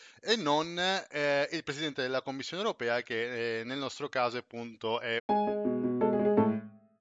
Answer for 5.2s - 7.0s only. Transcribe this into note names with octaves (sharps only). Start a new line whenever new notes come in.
G#3 G#5
G#3
B2
B2
G#3 A4
G#4
G#3
G#4
A2 A4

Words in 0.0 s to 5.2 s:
e non eh, il presidente della Commissione europea, che eh, nel nostro caso appunto è